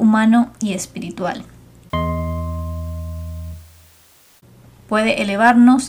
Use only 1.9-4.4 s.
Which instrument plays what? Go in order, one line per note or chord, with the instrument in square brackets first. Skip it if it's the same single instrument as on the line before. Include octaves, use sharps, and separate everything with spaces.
[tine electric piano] E2 D#5 C6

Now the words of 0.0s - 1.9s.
humano y espiritual.